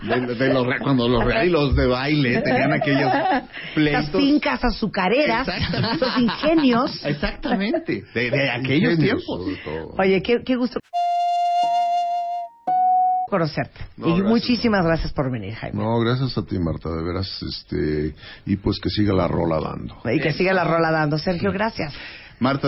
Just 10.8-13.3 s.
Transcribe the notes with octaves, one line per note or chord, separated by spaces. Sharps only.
F5
A#5
F#5